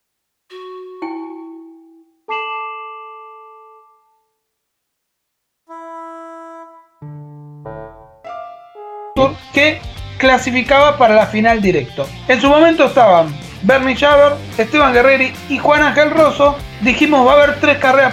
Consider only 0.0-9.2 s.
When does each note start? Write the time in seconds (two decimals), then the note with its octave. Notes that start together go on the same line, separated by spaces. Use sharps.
0.50 F#4
1.02 E4 G5 G#5
2.28 A4 A5 D6 C7 E7 F#7
5.69 E4
7.02 D3
7.65 E1 A2
8.24 E5 F5 D6
8.76 G#4